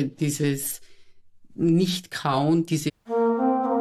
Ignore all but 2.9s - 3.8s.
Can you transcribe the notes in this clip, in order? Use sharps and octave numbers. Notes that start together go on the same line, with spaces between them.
A#3
C4
C4
A#3